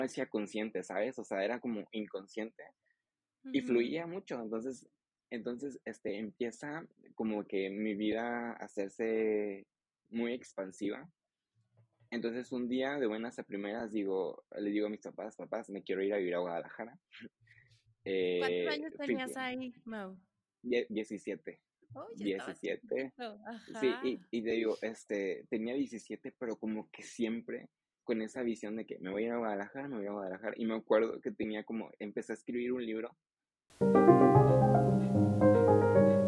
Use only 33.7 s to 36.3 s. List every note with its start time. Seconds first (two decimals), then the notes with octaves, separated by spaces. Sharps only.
33.81 G3 A#4
33.95 G4
34.08 C3 F4
34.21 G4
34.35 C2 G#4
34.48 C5
34.61 G#3 G5
34.74 F5
34.88 G3
35.15 G#2
35.41 G#2 C5
35.55 A#4
35.68 G#2 G#4
35.81 A#4
35.95 G3 C#5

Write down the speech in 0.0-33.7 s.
hacía consciente, ¿sabes? O sea, era como inconsciente y fluía mucho. Entonces, entonces, este, empieza como que mi vida a hacerse muy expansiva entonces un día de buenas a primeras digo, le digo a mis papás, papás, me quiero ir a vivir a Guadalajara. ¿Cuántos eh, años tenías ahí, Mau? 17. 17. Sí, y, y, te digo, este, tenía 17, pero como que siempre con esa visión de que me voy a ir a Guadalajara, me voy a Guadalajara. Y me acuerdo que tenía como, empecé a escribir un libro